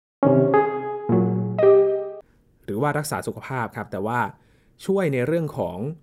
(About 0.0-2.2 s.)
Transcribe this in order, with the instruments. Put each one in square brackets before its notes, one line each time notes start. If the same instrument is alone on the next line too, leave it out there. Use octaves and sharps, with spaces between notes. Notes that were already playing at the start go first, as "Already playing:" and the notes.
[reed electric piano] C3 D#3 C#4
G#4
[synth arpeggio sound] A#2 F#3
G4 D#5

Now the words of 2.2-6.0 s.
หรือว่ารักษาสุขภาพครับ แต่ว่าช่วยในเรื่องของ